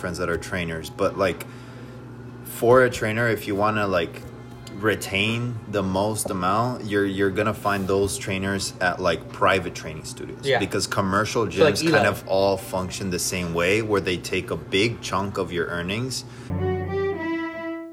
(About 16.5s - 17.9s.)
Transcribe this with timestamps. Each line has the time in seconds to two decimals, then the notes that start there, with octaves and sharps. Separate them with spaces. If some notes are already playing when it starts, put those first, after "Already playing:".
Already playing: F#2 D3 F3
16.58 F#4
16.88 G4
17.17 E4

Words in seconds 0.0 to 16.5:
friends that are trainers, but like for a trainer, if you want to like retain the most amount, you're you're gonna find those trainers at like private training studios. Yeah. Because commercial gyms So, like, kind of all function the same way, where they take a big chunk of your earnings